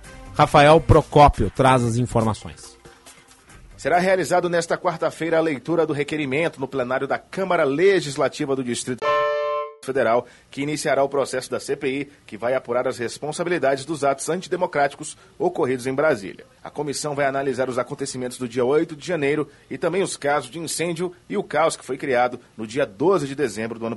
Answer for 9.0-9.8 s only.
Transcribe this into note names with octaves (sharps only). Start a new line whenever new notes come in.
A4 D5 C6